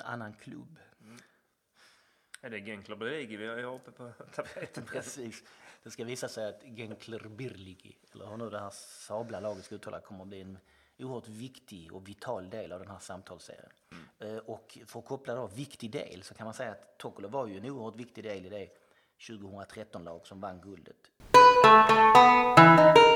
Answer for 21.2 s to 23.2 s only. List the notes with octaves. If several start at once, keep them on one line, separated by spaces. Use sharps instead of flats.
B4
A3
A3
B3
E3
D#4
A#4